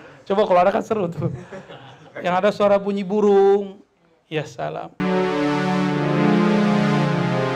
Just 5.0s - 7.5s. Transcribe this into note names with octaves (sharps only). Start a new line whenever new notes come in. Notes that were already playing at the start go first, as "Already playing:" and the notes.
Already playing: D3 F#3
D4
D3 F3 G#3
D4
D4
D4
C3 F3 G#3